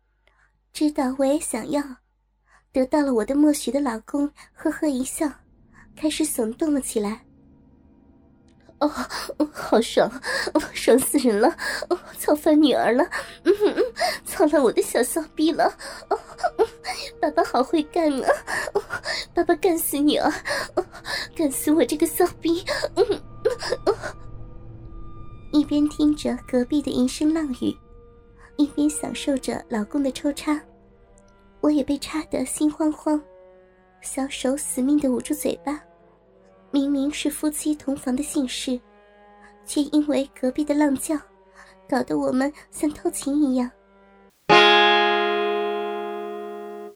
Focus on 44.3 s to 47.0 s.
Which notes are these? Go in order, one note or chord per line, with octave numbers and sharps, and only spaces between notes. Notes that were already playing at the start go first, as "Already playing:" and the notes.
G#3 F4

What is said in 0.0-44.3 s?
知道我也想要，得到了我的默许的老公呵呵一笑，开始耸动了起来。哦，好爽，爽死人了！操翻女儿了，嗯哼操烂我的小骚逼了！哦爸爸好会干啊！哦爸爸干死女儿，干死我这个骚逼！一边听着隔壁的淫声浪语，一边享受着老公的抽插，我也被插得心慌慌，小手死命的捂住嘴巴，明明是夫妻同房的姓氏，却因为隔壁的浪叫，搞得我们像偷情一样。